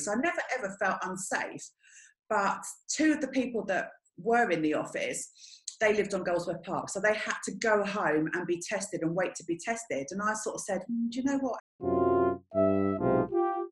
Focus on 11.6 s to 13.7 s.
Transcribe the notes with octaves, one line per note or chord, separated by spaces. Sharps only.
F#2 C3 F#3 F4
G2 E5
B1 G#2 C3 F3
F4 G4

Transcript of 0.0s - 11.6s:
So I never ever felt unsafe. But two of the people that were in the office, they lived on Goldsworth Park, so they had to go home and be tested and wait to be tested. And I sort of said, mm, do you know what?